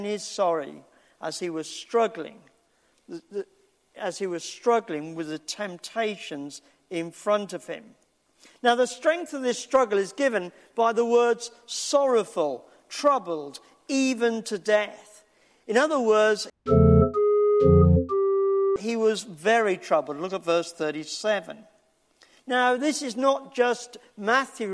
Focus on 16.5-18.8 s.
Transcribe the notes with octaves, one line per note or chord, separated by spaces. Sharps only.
E2 C#3 F3 A3 A4
G#4
F2 D3 F3
G4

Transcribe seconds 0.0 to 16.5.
his sorrow as he was struggling as he was struggling with the temptations in front of him. Now, the strength of this struggle is given by the words sorrowful, troubled, even to death. In other words,